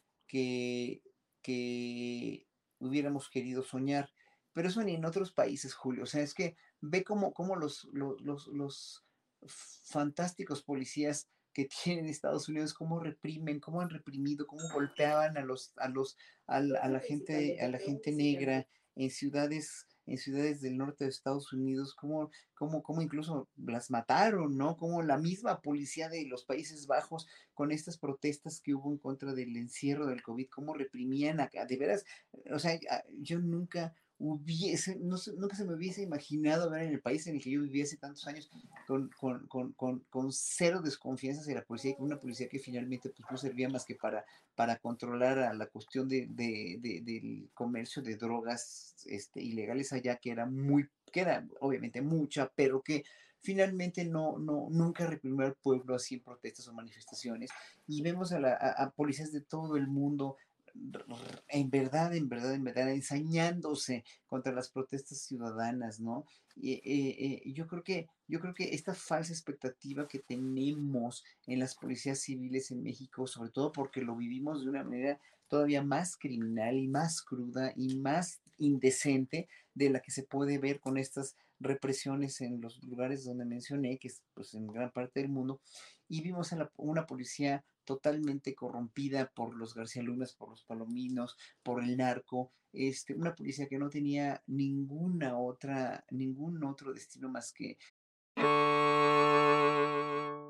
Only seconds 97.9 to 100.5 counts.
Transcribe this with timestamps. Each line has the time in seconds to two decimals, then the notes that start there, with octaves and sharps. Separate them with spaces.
98.37 D3 C#6